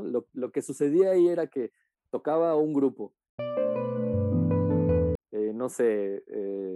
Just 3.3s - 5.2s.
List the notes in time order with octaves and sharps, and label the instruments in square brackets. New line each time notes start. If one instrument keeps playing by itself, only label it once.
[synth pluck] B2 D5
A3 D4 C5
B2 B4
A3 D4
G2
E3 B3 D4
G2 B4
E3 B3 D4 A4
E2 B4